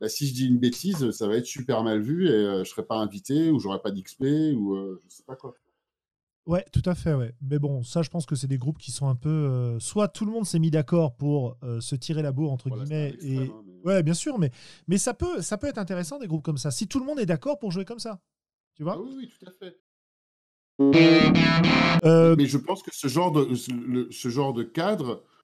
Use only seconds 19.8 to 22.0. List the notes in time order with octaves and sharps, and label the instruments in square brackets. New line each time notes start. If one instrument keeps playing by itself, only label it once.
[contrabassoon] C#3
[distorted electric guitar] D#3 [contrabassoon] E3
[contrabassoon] D1
[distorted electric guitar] E3
[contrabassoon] D1 [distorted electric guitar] E3 C4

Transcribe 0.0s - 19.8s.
bah, si je dis une bêtise, ça va être super mal vu et je ne serai pas invité ou j'aurai pas d'XP ou je sais pas quoi. Ouais, tout à fait, ouais. Mais bon, ça, je pense que c'est des groupes qui sont un peu. Euh, soit tout le monde s'est mis d'accord pour euh, se tirer la bourre, entre guillemets. Et... Hein, ouais, bien sûr, mais, mais ça, peut, ça peut être intéressant, des groupes comme ça. Si tout le monde est d'accord pour jouer comme ça. Tu vois? Ah oui, oui, tout à fait.